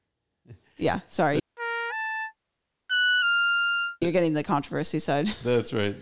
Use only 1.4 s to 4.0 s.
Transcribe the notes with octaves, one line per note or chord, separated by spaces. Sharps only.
A#4
A5
F#6
F6